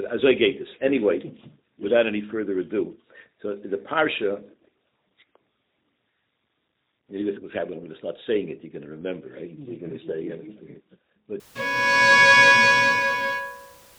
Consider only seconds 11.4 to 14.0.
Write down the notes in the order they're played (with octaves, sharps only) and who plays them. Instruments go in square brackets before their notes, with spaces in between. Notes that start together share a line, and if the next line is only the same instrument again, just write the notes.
[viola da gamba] B4 C#5